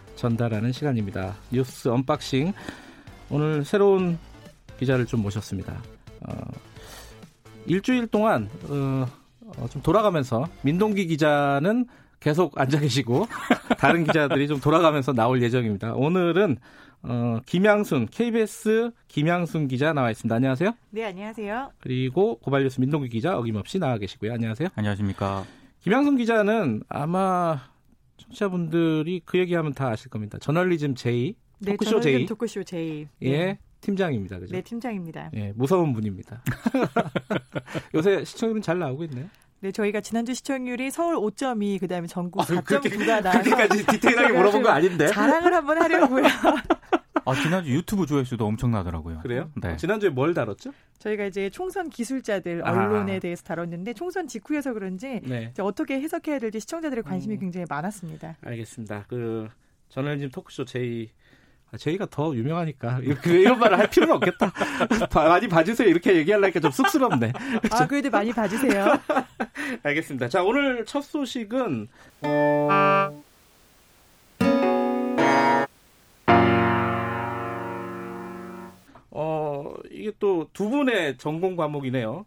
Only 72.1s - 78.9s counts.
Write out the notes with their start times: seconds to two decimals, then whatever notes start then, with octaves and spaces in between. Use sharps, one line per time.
72.24 D3 D4
72.70 G3
74.41 A#3 B3 C#4
74.62 F#4 G#4
75.18 A#2 C#3 E4 A#4
76.28 F#2 A#2 F5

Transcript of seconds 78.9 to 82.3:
어 이게 또 두 분의 전공 과목이네요.